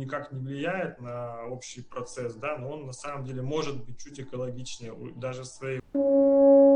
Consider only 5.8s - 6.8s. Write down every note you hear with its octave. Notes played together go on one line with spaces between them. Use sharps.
C#4